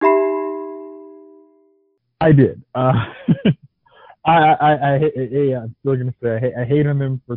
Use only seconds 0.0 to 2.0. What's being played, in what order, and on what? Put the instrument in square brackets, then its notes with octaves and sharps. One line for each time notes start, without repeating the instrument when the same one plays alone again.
[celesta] D#4 G4 E5 B5 C7